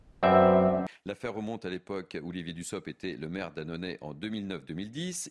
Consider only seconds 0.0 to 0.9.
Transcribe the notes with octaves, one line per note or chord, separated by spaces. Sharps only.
F#2 C4 B4 D5 E5